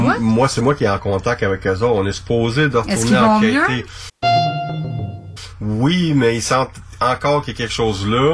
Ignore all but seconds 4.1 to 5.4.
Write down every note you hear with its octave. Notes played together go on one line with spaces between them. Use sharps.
A#2 F5
D#3
D3
D#3
A#2
G2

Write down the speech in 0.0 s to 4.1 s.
mois. moi, c'est moi qui est en contact avec eux autres. On est supposé de retourner enquêter.